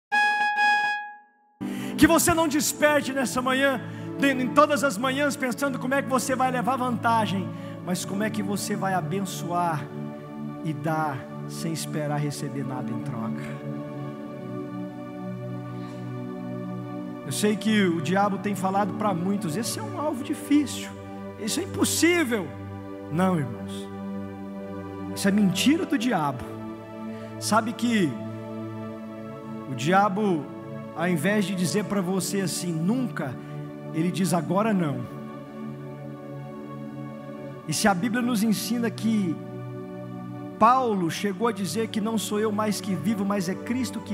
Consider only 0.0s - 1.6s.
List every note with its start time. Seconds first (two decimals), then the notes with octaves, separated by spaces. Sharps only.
0.12 G#5
0.56 G#5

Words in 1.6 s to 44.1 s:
Que você não desperte nessa manhã, em todas as manhãs, pensando como é que você vai levar vantagem, mas como é que você vai abençoar e dar sem esperar receber nada em troca. Eu sei que o diabo tem falado para muitos: esse é um alvo difícil, isso é impossível. Não, irmãos, isso é mentira do diabo. Sabe que o diabo, ao invés de dizer para você assim, nunca, ele diz agora não. E se a Bíblia nos ensina que Paulo chegou a dizer que não sou eu mais que vivo, mas é Cristo que